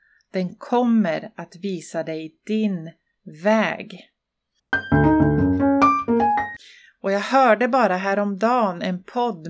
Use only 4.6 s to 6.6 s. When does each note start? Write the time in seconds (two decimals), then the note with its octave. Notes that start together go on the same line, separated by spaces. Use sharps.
4.73 G6
4.92 D2
5.04 D#4
5.20 D2
5.38 F#2
5.60 C#4
5.82 D6
6.08 A#3
6.20 G#5
6.37 A#6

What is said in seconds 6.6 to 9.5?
Och jag hörde bara häromdagen en podd